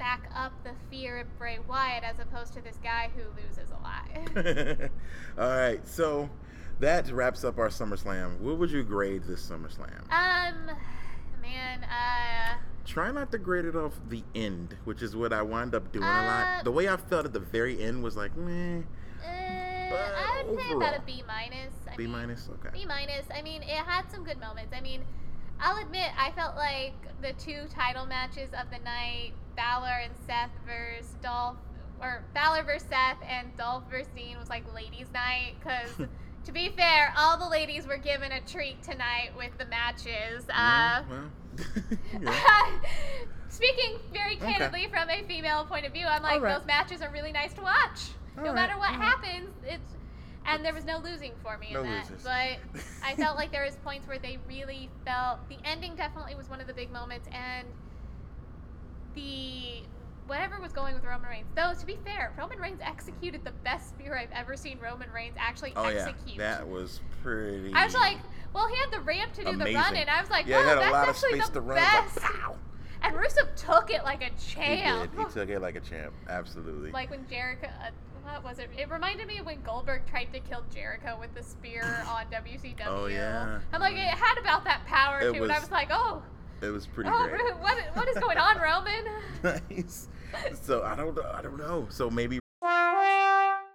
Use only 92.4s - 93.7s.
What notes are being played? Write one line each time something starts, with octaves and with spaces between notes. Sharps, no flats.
F4
G4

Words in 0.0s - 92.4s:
back up the fear of Bray Wyatt as opposed to this guy who loses a lot. All right, so that wraps up our SummerSlam. What would you grade this SummerSlam? um, man, uh, Try not to grade it off the end, which is what I wind up doing a Uh, lot. The way I felt at the very end was like, meh, uh I would say about a B minus. I B mean, minus. Okay. B minus. I mean, it had some good moments. I mean, I'll admit, I felt like the two title matches of the night, Balor and Seth versus Dolph, or Balor versus Seth and Dolph versus Dean was like ladies' night. Because to be fair, all the ladies were given a treat tonight with the matches. Uh, well, yeah. Speaking very Okay. candidly from a female point of view, I'm like All right. those matches are really nice to watch. All no right, matter what all right. happens, it's and there was no losing for me No in that. losers. But I felt like there was points where they really felt the ending definitely was one of the big moments and the whatever was going with Roman Reigns. Though to be fair, Roman Reigns executed the best spear I've ever seen Roman Reigns actually oh yeah, that was pretty. I was like, well, he had the ramp to do the run, and I was like, yeah, wow, that's actually the best. Like! And Rusev took it like a He champ. did. He took it like a champ. Absolutely. like when Jericho, uh, what was it? It reminded me of when Goldberg tried to kill Jericho with the spear on WCW. Oh, yeah. I'm like, it had about that power It too, and I was was like, oh, it was pretty oh, great. What, what is going on, Roman? nice. So I don't know. I don't know. So maybe